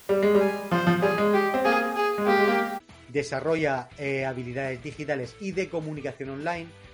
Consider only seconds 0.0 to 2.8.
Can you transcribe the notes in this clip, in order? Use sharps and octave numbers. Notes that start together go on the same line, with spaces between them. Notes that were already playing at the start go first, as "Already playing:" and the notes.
G3
G#3
G3
G#5
F3 C5
F3
G3 G#4
G#3
G4
C4
A#3 G#4
G#4
G#3
A#3 G4
G#3
A#3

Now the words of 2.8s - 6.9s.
Desarrolla eh, habilidades digitales y de comunicación online